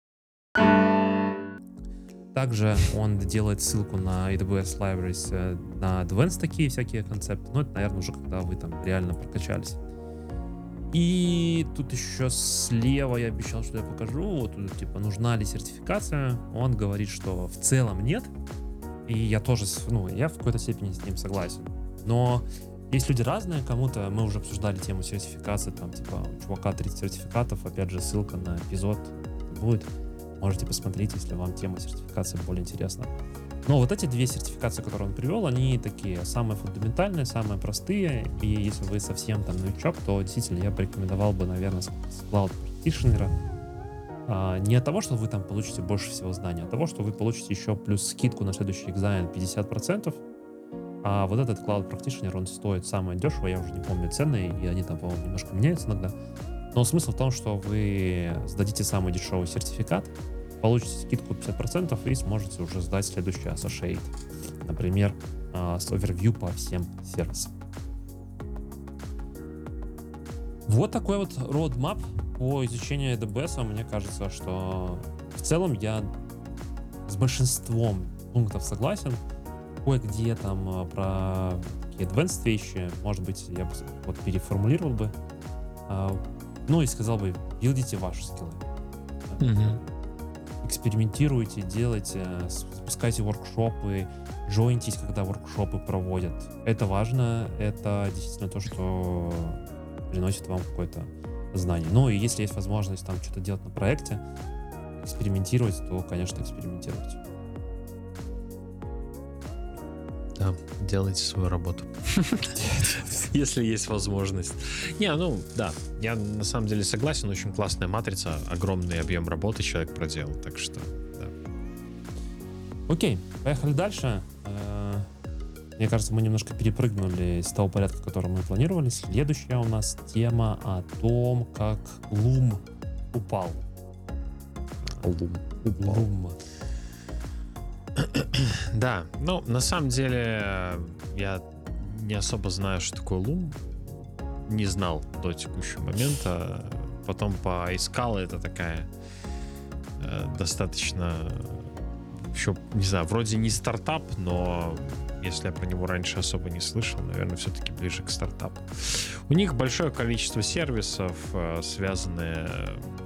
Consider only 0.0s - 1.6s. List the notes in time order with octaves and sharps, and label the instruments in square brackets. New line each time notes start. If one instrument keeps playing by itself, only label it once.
[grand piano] G2 A3 F#6